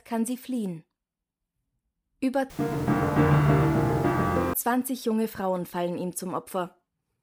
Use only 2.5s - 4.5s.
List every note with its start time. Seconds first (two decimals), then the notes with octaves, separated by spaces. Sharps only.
2.59 D3 A#3
2.72 F1
2.88 F2 D3 A#3
3.02 G1
3.16 F2 D3 A#3
3.31 D2
3.45 C3 A#3 D4
3.60 C2
3.74 A#2 F3
3.89 F1
4.04 F2 F3 D4
4.19 F2
4.33 F3 C4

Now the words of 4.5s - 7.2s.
20 junge Frauen fallen ihm zum Opfer.